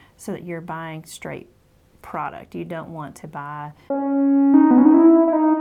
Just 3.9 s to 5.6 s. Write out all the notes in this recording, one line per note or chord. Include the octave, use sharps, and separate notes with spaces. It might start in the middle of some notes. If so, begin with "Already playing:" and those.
Already playing: C#4
D#4
B3
C#4
D#4
E4
E4
D#4